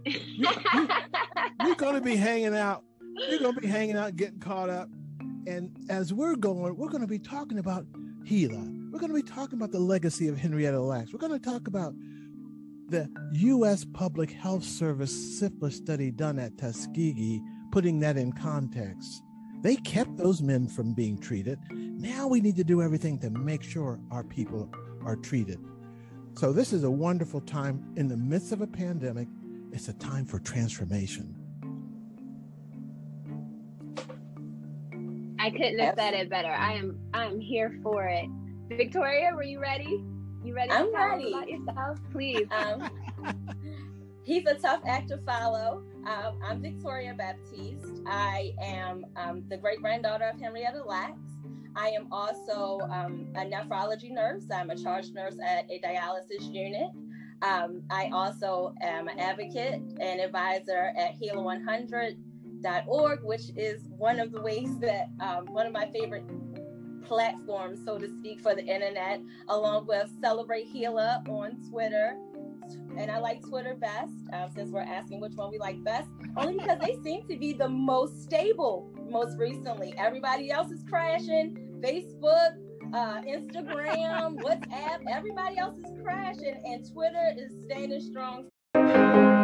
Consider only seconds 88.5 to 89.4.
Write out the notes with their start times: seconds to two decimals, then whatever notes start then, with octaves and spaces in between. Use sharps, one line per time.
88.75 C4 D#4 D#5
88.94 G#3 C4
89.13 G#3 C4 G#4